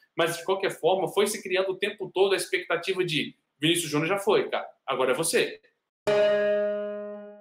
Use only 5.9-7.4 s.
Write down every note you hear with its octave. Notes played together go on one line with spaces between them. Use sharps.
G#3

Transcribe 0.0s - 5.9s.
Mas de qualquer forma, foi se criando o tempo todo a expectativa de Vinícius Júnior já foi, cara, agora é você.